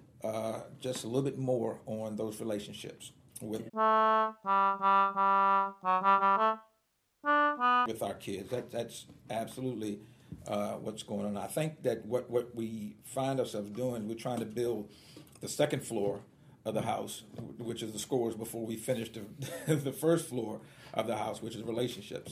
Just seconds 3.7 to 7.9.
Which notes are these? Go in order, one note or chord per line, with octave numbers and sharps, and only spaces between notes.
A3
G3
G3
G3
F#3
G3
G3
A3
D4
B3